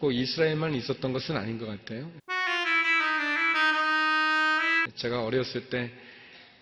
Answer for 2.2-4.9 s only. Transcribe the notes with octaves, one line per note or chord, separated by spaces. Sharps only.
F#4
F4
E4
E4
D#4
D4
E4
D#4
D#4
E4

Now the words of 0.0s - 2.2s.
꼭 이스라엘만 있었던 것은 아닌 것 같아요.